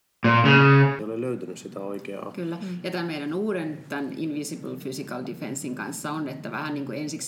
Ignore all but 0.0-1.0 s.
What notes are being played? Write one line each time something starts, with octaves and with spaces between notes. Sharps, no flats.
A#2
C#3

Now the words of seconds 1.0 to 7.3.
ei ole löytynyt sitä oikeaa. Kyllä. Ja tämän meidän uuden, tämän Invisible Physical Defensein kanssa on, että vähän niin kuin ensiksi